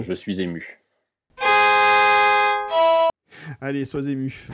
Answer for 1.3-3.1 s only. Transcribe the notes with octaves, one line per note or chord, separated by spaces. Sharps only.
G#4 C5
E5 B5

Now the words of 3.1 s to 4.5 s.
Allez, sois ému.